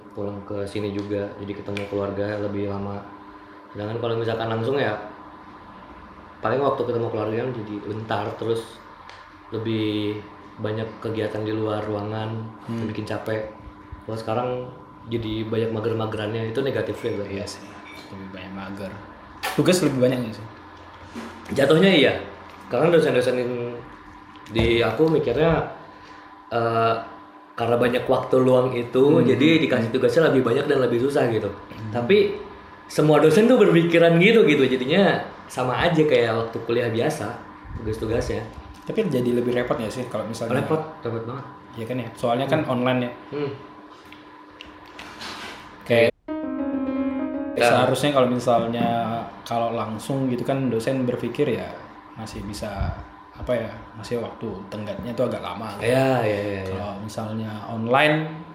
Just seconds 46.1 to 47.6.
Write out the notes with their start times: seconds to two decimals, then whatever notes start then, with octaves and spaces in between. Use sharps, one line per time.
46.28 D#4
46.43 C4
46.59 C#4
46.73 C4
46.87 C4
46.96 C#4
47.11 C#4
47.19 D#4
47.34 C#4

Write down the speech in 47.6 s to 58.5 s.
Kita- seharusnya kalau misalnya kalau langsung gitu kan dosen berpikir ya masih bisa apa ya masih waktu tenggatnya itu agak lama kan. Ya, ya, ya, ya. kalau misalnya online